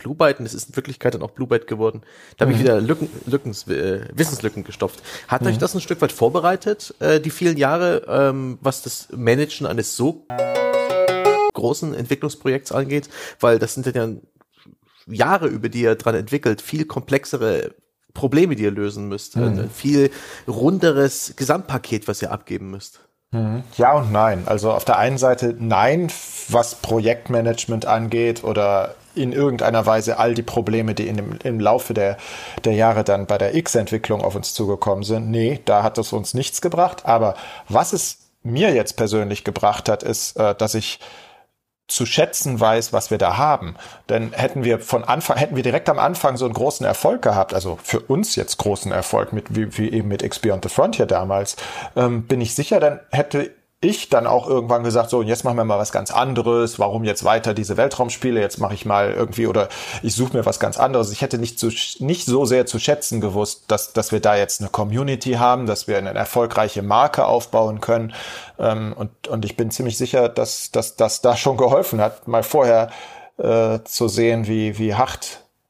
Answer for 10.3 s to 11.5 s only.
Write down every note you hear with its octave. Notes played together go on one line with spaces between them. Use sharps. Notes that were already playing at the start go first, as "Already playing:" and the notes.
Already playing: B2
C#5
B3
C#5
F#3
F#3
G#4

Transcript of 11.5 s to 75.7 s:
großen Entwicklungsprojekts angeht? Weil das sind ja Jahre, über die ihr dran entwickelt, viel komplexere Probleme, die ihr lösen müsst, mhm. ein viel runderes Gesamtpaket, was ihr abgeben müsst. Mhm. Ja und nein. Also auf der einen Seite nein, was Projektmanagement angeht oder in irgendeiner Weise all die Probleme, die in dem, im Laufe der, der Jahre dann bei der X-Entwicklung auf uns zugekommen sind. Nee, da hat es uns nichts gebracht. Aber was es mir jetzt persönlich gebracht hat, ist, äh, dass ich zu schätzen weiß, was wir da haben. Denn hätten wir von Anfang, hätten wir direkt am Anfang so einen großen Erfolg gehabt, also für uns jetzt großen Erfolg mit, wie, wie eben mit X Beyond the Frontier damals, ähm, bin ich sicher, dann hätte ich dann auch irgendwann gesagt, so, und jetzt machen wir mal was ganz anderes. Warum jetzt weiter diese Weltraumspiele? Jetzt mache ich mal irgendwie oder ich suche mir was ganz anderes. Ich hätte nicht, zu, nicht so sehr zu schätzen gewusst, dass, dass wir da jetzt eine Community haben, dass wir eine erfolgreiche Marke aufbauen können. Ähm, und, und ich bin ziemlich sicher, dass, dass dass da schon geholfen hat, mal vorher äh, zu sehen, wie, wie hart